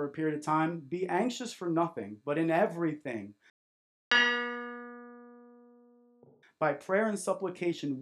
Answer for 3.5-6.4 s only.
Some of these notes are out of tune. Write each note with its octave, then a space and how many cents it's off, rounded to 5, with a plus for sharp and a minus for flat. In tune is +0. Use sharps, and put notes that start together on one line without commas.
B3 -40 A#5 +25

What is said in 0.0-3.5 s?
a period of time. Be anxious for nothing but in everything